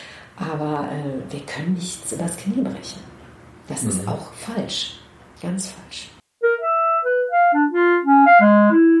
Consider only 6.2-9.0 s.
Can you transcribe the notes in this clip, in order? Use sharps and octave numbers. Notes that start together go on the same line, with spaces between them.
A#4
E5
B4
F5
D4
F4
C#4
F5
G#3
E4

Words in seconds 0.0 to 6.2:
Aber äh, wir können nichts übers Knie brechen. Das mhm. ist auch falsch. Ganz falsch.